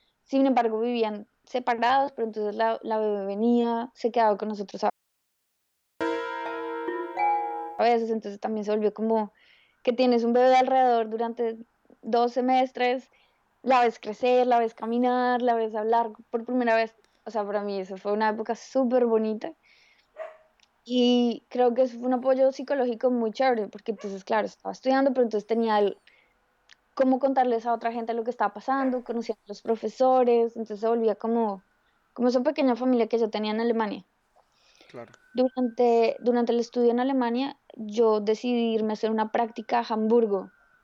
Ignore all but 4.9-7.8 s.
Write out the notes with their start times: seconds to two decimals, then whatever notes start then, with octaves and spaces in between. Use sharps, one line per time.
6.01 E4 A#4 C5
6.45 E5 A5
6.88 F4
7.15 C#5 F#5 G#5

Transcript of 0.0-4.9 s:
sin embargo, vivían separados, pero entonces la, la, bebé venía, se quedaba con nosotros a